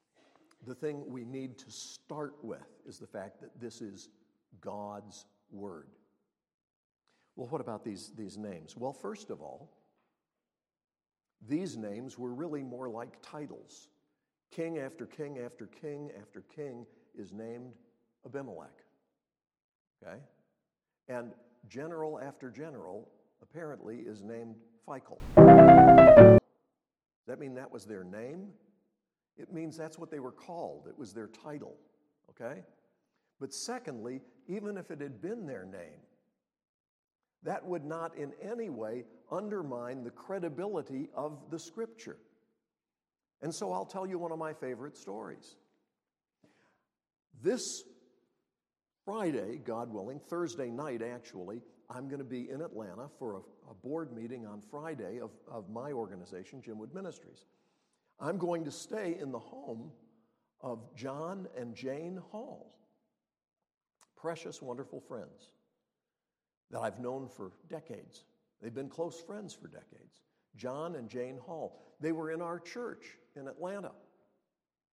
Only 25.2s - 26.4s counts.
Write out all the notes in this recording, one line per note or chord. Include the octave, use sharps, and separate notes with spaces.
C3 E3 G3 D#5
F5
E5
F5
F#5
F5
E5
D#5
A2 F#3 D5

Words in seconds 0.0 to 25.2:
the thing we need to start with is the fact that this is God's Word. Well, what about these, these names? Well, first of all, these names were really more like titles. King after king after king after king is named Abimelech. Okay? And general after general apparently is named Phicol.